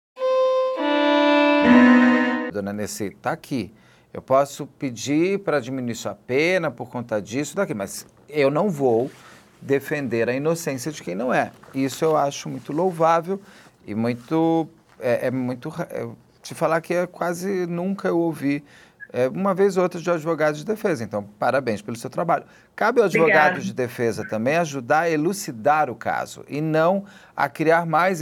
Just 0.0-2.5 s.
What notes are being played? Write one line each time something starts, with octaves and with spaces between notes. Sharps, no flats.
C5
D4 E4
B3 C4 D#4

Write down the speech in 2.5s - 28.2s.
dona Nessi, está aqui. Eu posso pedir para diminuir sua pena por conta disso, daqui, mas eu não vou defender a inocência de quem não é. Isso eu acho muito louvável e muito é, é muito é, te falar que é quase nunca eu ouvi é, uma vez ou outra de advogados de defesa. Então, parabéns pelo seu trabalho. Cabe ao advogado Obrigada. de defesa também ajudar a elucidar o caso e não a criar mais